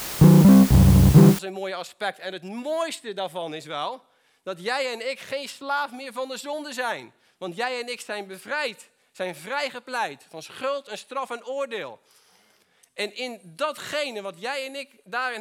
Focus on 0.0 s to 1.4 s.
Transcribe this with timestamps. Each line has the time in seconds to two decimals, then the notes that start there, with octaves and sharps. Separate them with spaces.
0.21 D#3 F#3
0.44 G3 C4
0.70 C2 F#2
1.14 D3 E3 G3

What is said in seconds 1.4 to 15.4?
zijn mooie aspecten. En het mooiste daarvan is wel dat jij en ik geen slaaf meer van de zonde zijn. Want jij en ik zijn bevrijd, zijn vrijgepleit van schuld en straf en oordeel. En in datgene wat jij en ik daarin